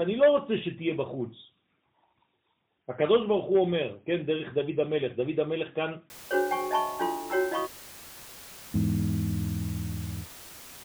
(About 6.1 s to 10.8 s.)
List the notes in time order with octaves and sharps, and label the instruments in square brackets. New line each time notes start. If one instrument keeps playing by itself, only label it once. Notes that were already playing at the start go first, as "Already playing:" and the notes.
[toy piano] D4 F#4 G#4 C5 C#5
G5 G#5 C#6
D#5 E5 G#5 A5 B5 C#6
D4 E4 F4 A4 C6
F#4 C#5 G5 A#5 E6
E4 D#5 F5 B5 C#6 D#6
[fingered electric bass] E2 G#2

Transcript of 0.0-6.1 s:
אני לא רוצה שתהיה בחוץ. הקדוש ברוך הוא אומר, כן, דרך דוד המלך, דוד המלך כאן